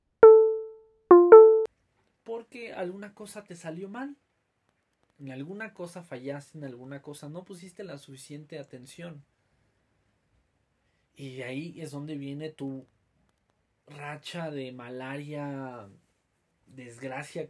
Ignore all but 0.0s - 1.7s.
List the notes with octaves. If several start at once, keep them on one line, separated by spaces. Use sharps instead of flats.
A4
F4
A4